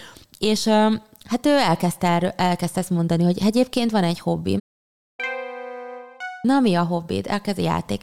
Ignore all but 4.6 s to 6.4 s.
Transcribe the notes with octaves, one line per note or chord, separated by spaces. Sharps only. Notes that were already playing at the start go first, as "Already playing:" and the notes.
B3 C5 G5
F#5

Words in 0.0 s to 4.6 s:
És Hát ő elkezdte, elkezdte ezt mondani, hogy egyébként van egy hobbim.